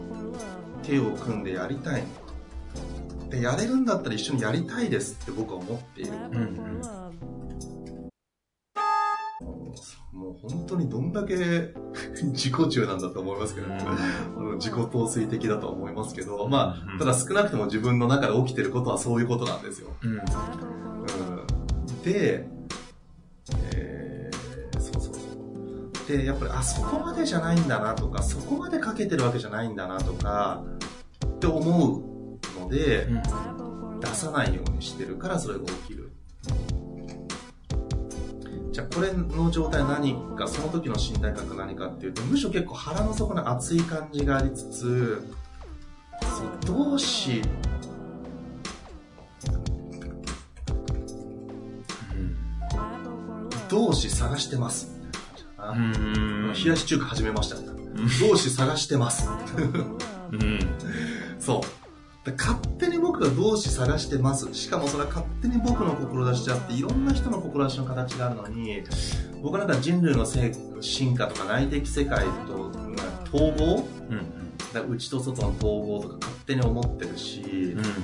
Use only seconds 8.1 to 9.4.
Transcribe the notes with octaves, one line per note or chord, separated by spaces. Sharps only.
G#4 A5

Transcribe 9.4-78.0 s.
本当にどんだけ自己中なんだと思いますけど、うん。自己陶酔的だと思いますけど、まあ、ただ少なくとも自分の中で起きてることはそういうことなんですよ。うん。で、えーそうそうそう。で、やっぱり、あ、そこまでじゃないんだなとか、そこまでかけてるわけじゃないんだなとか、って思うので、出さないようにしてるからそれが起きる。じゃあこれの状態何か、その時の身体感覚何かっていうと、むしろ結構腹の底に熱い感じがありつつ、そう同志、同志探してます？冷やし中華始めました。同志探してます？そう。で勝手に僕が同志探してます。しかもそれは勝手に僕の志であって、いろんな人の志の形があるのに、僕なんか人類のせ進化とか内的世界とまあ統合だから内と外の統合とか勝手に思ってるし、